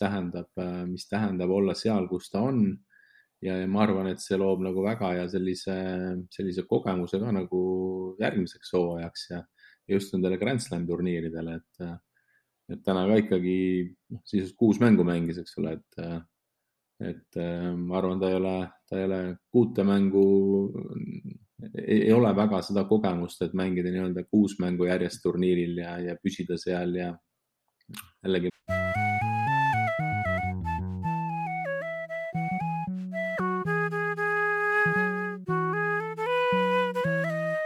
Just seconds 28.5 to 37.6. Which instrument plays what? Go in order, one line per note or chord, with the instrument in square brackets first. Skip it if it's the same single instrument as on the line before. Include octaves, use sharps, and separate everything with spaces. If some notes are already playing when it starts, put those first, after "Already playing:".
[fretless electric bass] F#2 [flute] E5
[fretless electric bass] G#2 [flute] F#5
[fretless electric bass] A2 [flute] G#5
[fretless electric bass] C#3 [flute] A5
[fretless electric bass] A2 [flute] F#5
[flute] E5
[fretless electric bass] D#3 [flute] F#5
[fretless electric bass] G#2
[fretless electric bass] F#2 [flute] E5
[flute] F#5
[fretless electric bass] F#2
[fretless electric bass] E2 [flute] A5
[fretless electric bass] F#2
[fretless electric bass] E3 [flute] A5
[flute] G#5
F#5
C#5
E5
E5
[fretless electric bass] E3 [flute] F#5
[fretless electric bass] F#3
[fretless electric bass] E3 [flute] G#5
[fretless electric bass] F#3
[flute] E5
[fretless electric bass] F#3 [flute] F#4
[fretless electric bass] E3 [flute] G#4
[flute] G#4
G#4
[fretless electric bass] E3
F#3
[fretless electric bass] E3 [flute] F#4
[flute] G#4
A4
A4
B4
[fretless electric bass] F#3
[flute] B4
[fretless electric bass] E3 [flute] C#5
[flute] E5
D#5